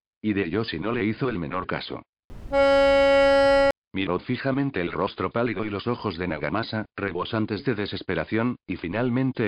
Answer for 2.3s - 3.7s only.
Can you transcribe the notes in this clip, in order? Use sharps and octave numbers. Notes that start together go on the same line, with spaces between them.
C#4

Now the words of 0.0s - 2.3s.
Hideyoshi no le hizo el menor caso.